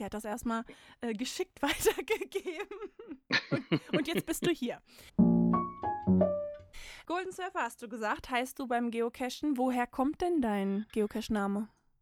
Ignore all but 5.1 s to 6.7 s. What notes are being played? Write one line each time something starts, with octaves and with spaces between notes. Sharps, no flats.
A#1
C#6
G#5
F#2
D5